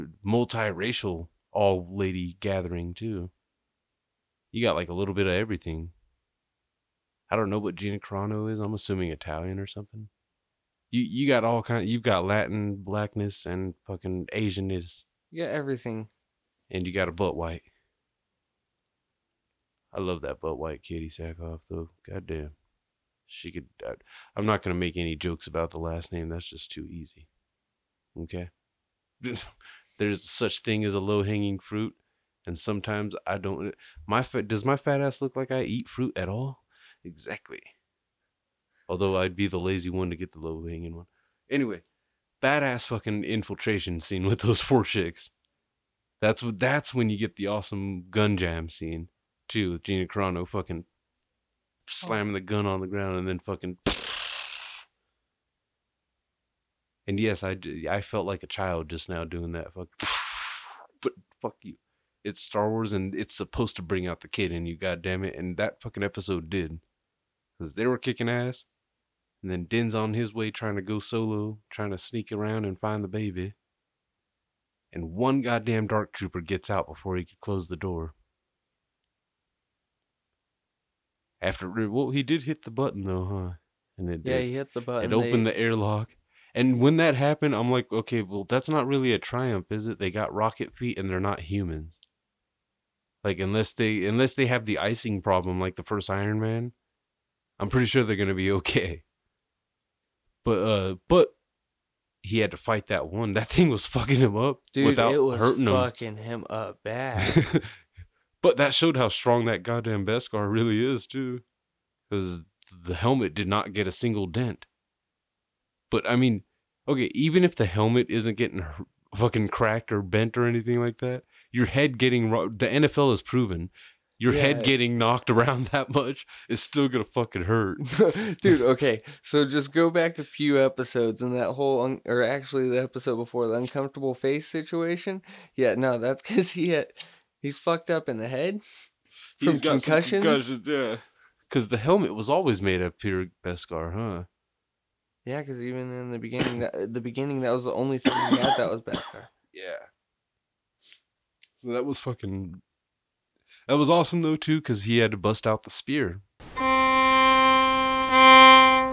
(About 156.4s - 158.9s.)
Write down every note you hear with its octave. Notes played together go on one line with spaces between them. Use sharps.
C4
C4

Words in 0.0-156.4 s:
multiracial all lady gathering too. You got like a little bit of everything. I don't know what Gina Carano is. I'm assuming Italian or something. You you got all kind. You've got Latin blackness and fucking Asianness, You got everything. and you got a butt white. I love that butt white Katee Sackhoff though. Goddamn, she could. I, I'm not gonna make any jokes about the last name. That's just too easy. Okay. There's such thing as a low hanging fruit, and sometimes I don't. My fa- does my fat ass look like I eat fruit at all? Exactly. Although I'd be the lazy one to get the low hanging one. Anyway, badass fucking infiltration scene with those four chicks. That's what. That's when you get the awesome gun jam scene too, with Gina Carano fucking slamming the gun on the ground and then fucking. And yes, I, I felt like a child just now doing that. Fuck, but fuck you. It's Star Wars and it's supposed to bring out the kid in you, God damn it! And that fucking episode did, because they were kicking ass. And then Din's on his way trying to go solo, trying to sneak around and find the baby. And one goddamn dark trooper gets out before he could close the door. After well, he did hit the button though, huh? And it Yeah, did. he hit the button. it opened They- the airlock. And when that happened, I'm like, okay, well, that's not really a triumph, is it? They got rocket feet and they're not humans. Like unless they unless they have the icing problem like the first Iron Man, I'm pretty sure they're gonna be okay. But uh but he had to fight that one. That thing was fucking him up Dude, without it was hurting him. fucking him up bad. but that showed how strong that goddamn Beskar really is too, because the helmet did not get a single dent. But I mean, okay, even if the helmet isn't getting fucking cracked or bent or anything like that, your head getting the NFL has proven your Yeah. head getting knocked around that much is still gonna fucking hurt. Dude, okay. So just go back a few episodes and that whole, un- or actually the episode before the uncomfortable face situation. Yeah, no, that's because he had, he's fucked up in the head from got some concussions. concussions, yeah. Because the helmet was always made of pure Beskar, huh? Yeah, because even in the beginning, that the beginning that was the only thing he had that was Beskar. Yeah. So that was fucking. That was awesome though too, because he had to bust out the spear